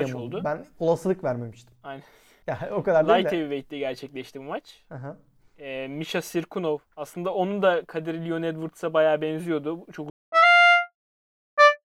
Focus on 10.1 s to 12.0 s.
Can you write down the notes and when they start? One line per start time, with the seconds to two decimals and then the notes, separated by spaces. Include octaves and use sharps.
10.34 E5
10.43 F5
11.59 D5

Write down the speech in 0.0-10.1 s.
maç oldu. Ben olasılık vermemiştim. Aynen. Ya o kadar değil Light. Heavyweight'te gerçekleşti bu maç. Aha. Ee, Misha Sirkunov aslında onun da kaderi Leon Edwards'a bayağı benziyordu. Çok